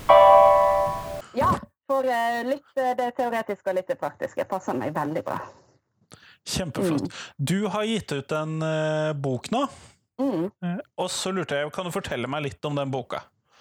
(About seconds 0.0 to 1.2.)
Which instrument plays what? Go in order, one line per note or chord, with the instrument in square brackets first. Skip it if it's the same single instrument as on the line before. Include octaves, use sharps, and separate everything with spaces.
[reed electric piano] D5 E5 G5 B5 C#6